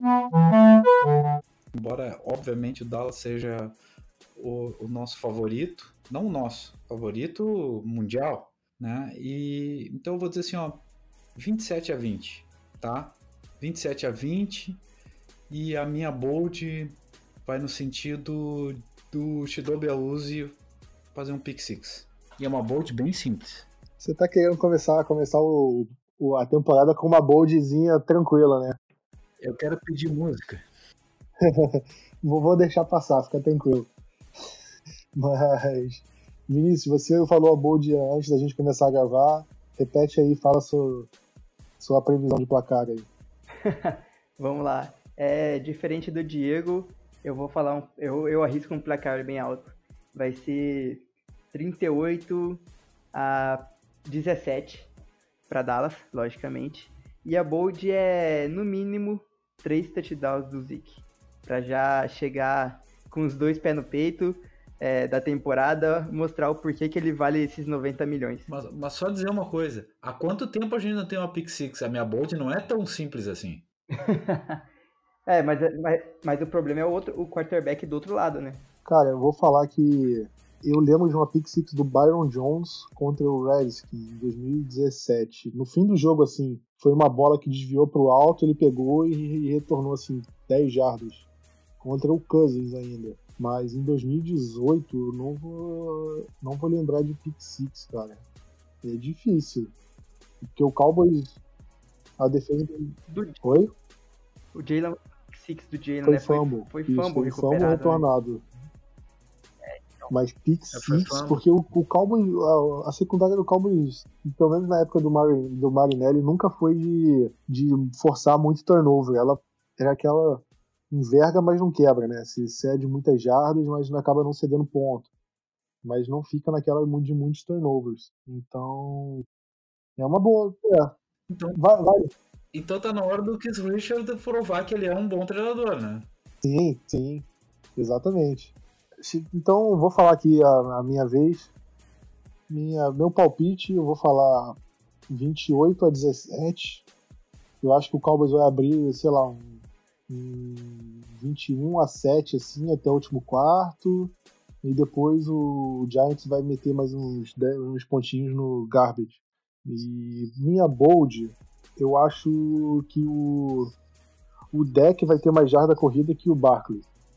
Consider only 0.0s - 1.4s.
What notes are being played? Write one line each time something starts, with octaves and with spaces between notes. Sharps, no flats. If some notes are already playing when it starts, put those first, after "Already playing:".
B3
E3
A3
B4
D3
D3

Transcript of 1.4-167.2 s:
Embora, obviamente, o Dallas seja o, o nosso favorito, não o nosso, favorito mundial, né? E então eu vou dizer assim, ó, 27 a 20, tá? 27 a 20 e a minha bold vai no sentido do Shidobi Auzi fazer um pick six. E é uma bold bem simples. Você tá querendo começar, começar o, o, a temporada com uma boldzinha tranquila, né? Eu quero pedir música. Vou deixar passar, fica tranquilo. Mas, Vinícius, você falou a bold antes da gente começar a gravar. Repete aí, fala sua, sua previsão de placar aí. Vamos lá. É diferente do Diego, eu vou falar um, eu, eu arrisco um placar bem alto. Vai ser 38 a 17 para Dallas, logicamente. E a bold é no mínimo três touchdowns do Zeke. Para já chegar com os dois pés no peito é, da temporada, mostrar o porquê que ele vale esses 90 milhões. Mas, mas só dizer uma coisa: há quanto tempo a gente não tem uma pick six? A minha bold não é tão simples assim. é, mas, mas, mas o problema é o, outro, o quarterback do outro lado, né? Cara, eu vou falar que eu lembro de uma pick six do Byron Jones contra o Redskins em 2017. No fim do jogo, assim, foi uma bola que desviou para o alto, ele pegou e, e, retornou assim 10 jardas contra o Cousins ainda. Mas em 2018 eu não vou, não vou lembrar de pick six, cara. É difícil. Porque o Cowboys a defesa do Oi? O Jalen six do Jalen foi né? fumble. Foi, foi fumble, Isso, foi fumble retornado. Né? Mas pick six, porque o, o Cowboys, a, a, secundária do Cowboys, pelo menos na época do, Marin, do Marinelli, nunca foi de, de forçar muito turnover. Ela era aquela enverga, mas não quebra, né? Se cede muitas jardas, mas acaba não cedendo ponto. Mas não fica naquela de muitos turnovers. Então, é uma boa. É. Então, vai, vai. então tá na hora do Chris Richard provar que ele é um bom treinador, né? Sim, sim. Exatamente. Então, vou falar aqui a, a minha vez. Minha, meu palpite, eu vou falar 28 a 17. Eu acho que o Cowboys vai abrir, sei lá, um, um 21 a 7 assim até o último quarto. E depois o Giants vai meter mais uns, 10, uns pontinhos no garbage. E minha bold, eu acho que o, o deck vai ter mais jarda corrida que o Barkley.